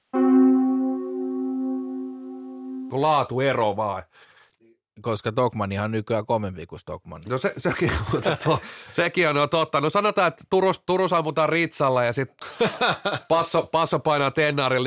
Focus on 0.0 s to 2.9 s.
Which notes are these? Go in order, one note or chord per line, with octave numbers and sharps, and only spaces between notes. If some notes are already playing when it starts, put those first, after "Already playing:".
C4 F#4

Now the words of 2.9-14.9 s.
kuin laatuero vaan. Koska Tokmannihan on nykyään kovempi kuin Stockman. No se, sekin, mutta to, sekin on no, totta. No sanotaan, että Turus, Turus ammutaan ritsalla ja sitten passo, passo painaa tennaarilla